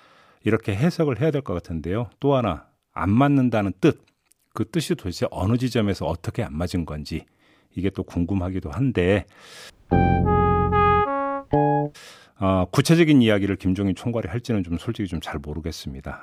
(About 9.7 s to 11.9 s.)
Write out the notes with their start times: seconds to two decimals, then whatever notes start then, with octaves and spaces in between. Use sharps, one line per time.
9.92 F1 B1 F2 G5
10.25 G#4
10.71 G#4
11.06 C#4
11.53 D3 G#5